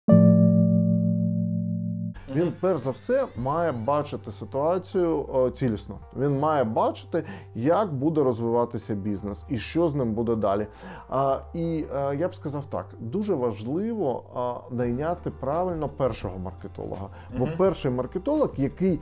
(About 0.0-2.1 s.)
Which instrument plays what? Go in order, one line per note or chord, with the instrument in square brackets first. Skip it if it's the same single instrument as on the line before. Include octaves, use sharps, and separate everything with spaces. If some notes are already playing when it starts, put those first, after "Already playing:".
[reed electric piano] A2 F3 A3 D5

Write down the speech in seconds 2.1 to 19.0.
Він перш за все має бачити ситуацію е, цілісно. Він має бачити, як буде розвиватися бізнес і що з ним буде далі. А, і е, я б сказав так: дуже важливо а, найняти правильно першого маркетолога. Бо перший маркетолог, який